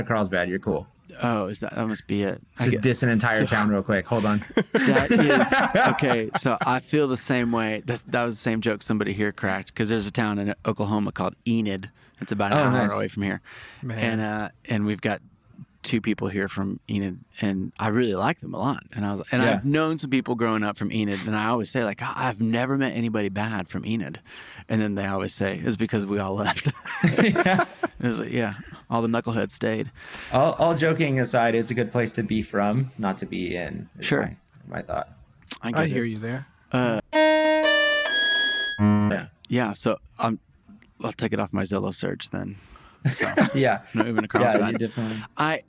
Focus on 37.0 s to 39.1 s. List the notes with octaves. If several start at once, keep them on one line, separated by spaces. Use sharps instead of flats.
D#4
D5
G#6
G#2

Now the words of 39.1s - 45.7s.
Yeah. yeah. So I'm. I'll take it off my Zillow search then. Yeah. Not even a yeah, definitely. I,